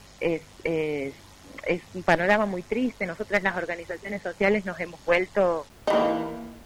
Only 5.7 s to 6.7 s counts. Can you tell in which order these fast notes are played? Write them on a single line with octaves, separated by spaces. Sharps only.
D#4 E3 A#3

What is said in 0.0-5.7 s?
es, es, un panorama muy triste. Nosotras las organizaciones sociales nos hemos vuelto,